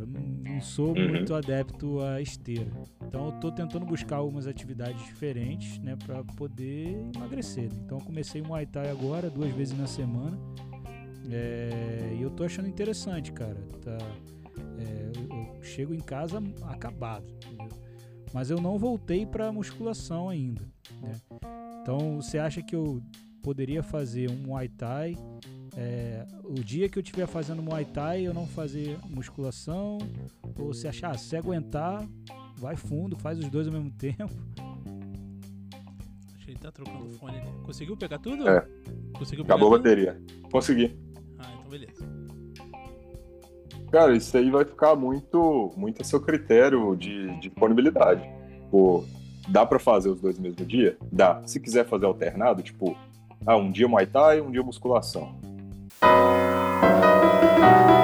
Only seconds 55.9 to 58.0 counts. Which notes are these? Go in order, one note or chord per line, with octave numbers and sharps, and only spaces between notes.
F#2 F#3 C4 B4 D#5
G2 D#3 F#3 C5 E5
B4 D#5
E4
E4
E4
B2 G3 B3 D#4 F#4
E4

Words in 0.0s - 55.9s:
Eu não, sou uhum. muito adepto à esteira. Então eu tô tentando buscar algumas atividades diferentes, né, para poder emagrecer. Então eu comecei o Muay Thai agora, duas vezes na semana. É, e eu tô achando interessante, cara. Tá, é, eu, eu chego em casa acabado, entendeu? Mas eu não voltei para musculação ainda. Né? Então você acha que eu poderia fazer um Muay Thai é, o dia que eu estiver fazendo Muay Thai, eu não fazer musculação, ou se achar, se aguentar, vai fundo, faz os dois ao mesmo tempo. Acho que ele tá trocando o fone ali. Conseguiu pegar tudo? É. Conseguiu pegar Acabou tudo? a bateria. Consegui. Beleza. Cara, isso aí vai ficar muito, muito a seu critério de, de disponibilidade. Pô, dá para fazer os dois no mesmo dia? Dá. Se quiser fazer alternado, tipo, ah, um dia Muay Thai, um dia musculação